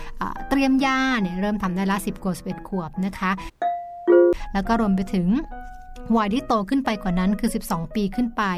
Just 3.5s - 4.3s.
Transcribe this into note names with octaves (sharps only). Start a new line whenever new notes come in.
F5
F4 G#4 C5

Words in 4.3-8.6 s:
แล้วก็รวมไปถึง วัยที่โตขึ้นไปกว่านั้นคือ 12 ปีขึ้นไป